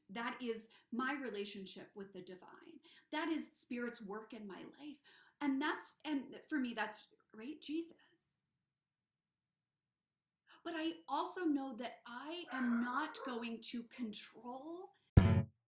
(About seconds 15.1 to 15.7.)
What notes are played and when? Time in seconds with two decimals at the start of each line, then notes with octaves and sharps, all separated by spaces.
15.17 F#2
15.21 F3
15.24 A2
15.28 C#3